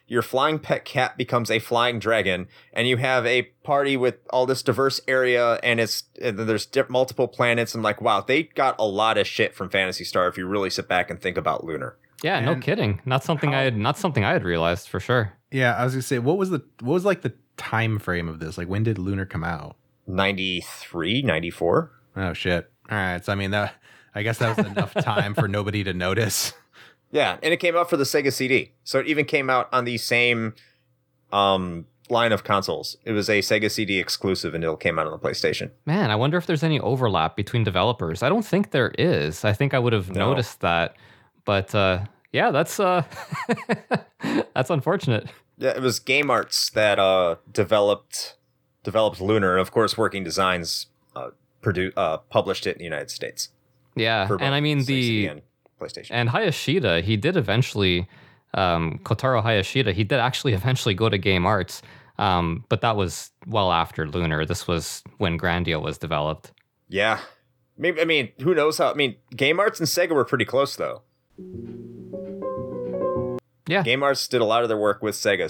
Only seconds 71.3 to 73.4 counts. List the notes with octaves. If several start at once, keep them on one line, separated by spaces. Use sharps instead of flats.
F#3
A#2
F#3
F#3
F#3
G3 C#5
G3
G3 C5
B2
F#3 B4
F#3
C#5
F#3 C5
B2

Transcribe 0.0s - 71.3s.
Your flying pet cat becomes a flying dragon, and you have a party with all this diverse area, and it's and there's di- multiple planets. And like, wow, they got a lot of shit from Phantasy Star if you really sit back and think about Lunar. yeah, no kidding. Not something I had not something I had realized for sure. Yeah. I was going to say, what was the, what was like the time frame of this? Like, when did Lunar come out? 93, 94? Oh shit. All right. So I mean that I guess that was enough time for nobody to notice. Yeah, and it came out for the Sega CD. So it even came out on the same um, line of consoles. It was a Sega CD exclusive until it came out on the PlayStation. Man, I wonder if there's any overlap between developers. I don't think there is. I think I would have No. noticed that. But uh, yeah, that's uh, that's unfortunate. Yeah, it was Game Arts that uh, developed developed Lunar, and of course, Working Designs uh, produ- uh, published it in the United States. Yeah, and I mean the and PlayStation. and Hayashida, he did eventually, um, Kotaro Hayashida, he did actually eventually go to Game Arts, um, but that was well after Lunar. This was when Grandia was developed. yeah, maybe. I mean, who knows how? I mean, Game Arts and Sega were pretty close though.